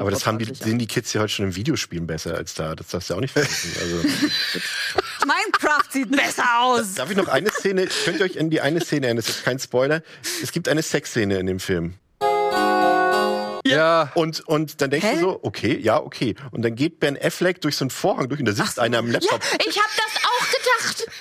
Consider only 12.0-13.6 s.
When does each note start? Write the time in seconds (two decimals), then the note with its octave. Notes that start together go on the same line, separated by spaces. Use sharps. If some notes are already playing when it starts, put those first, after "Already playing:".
12.21 F3 G#4
12.51 G#3 D#4 F#4
12.82 F3
13.12 G#3 D#4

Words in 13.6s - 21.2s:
ja, Und, und dann denkst Hä? du so, okay, ja, okay. Und dann geht Ben Affleck durch so einen Vorhang durch und da sitzt einer am Laptop. Ich habe das auch gedacht.